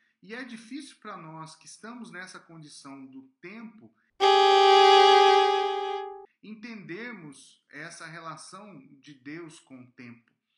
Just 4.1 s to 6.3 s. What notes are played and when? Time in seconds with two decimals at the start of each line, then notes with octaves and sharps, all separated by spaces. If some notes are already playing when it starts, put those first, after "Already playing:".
4.21 G4 G#4